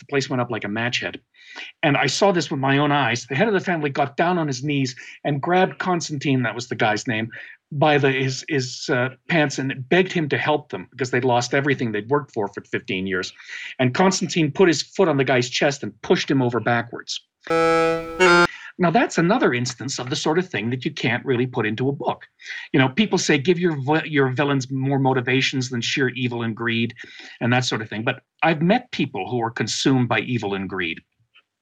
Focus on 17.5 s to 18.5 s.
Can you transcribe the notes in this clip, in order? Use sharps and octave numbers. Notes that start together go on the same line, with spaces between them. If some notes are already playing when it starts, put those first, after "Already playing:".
Already playing: E3
F#3
F3